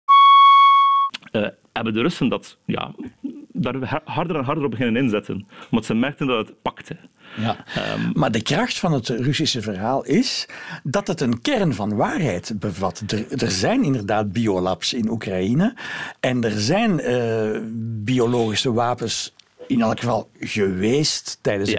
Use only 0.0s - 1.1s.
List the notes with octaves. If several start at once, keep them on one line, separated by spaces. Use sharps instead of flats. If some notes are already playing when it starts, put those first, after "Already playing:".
C#6